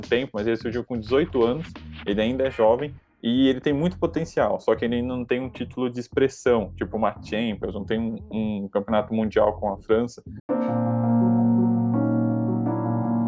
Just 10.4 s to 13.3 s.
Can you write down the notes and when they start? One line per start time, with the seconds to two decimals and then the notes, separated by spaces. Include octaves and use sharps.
10.49 A#3 C4 D4
10.68 A#2
10.86 A#2
11.03 A#3
11.21 F#3
11.39 A#3
11.58 F#3
11.75 A#2
11.93 A#3 C#4 D#4
12.11 A#2
12.30 A#3
12.48 F#3
12.66 A#3 D4 E4
12.84 A#2
13.02 A#2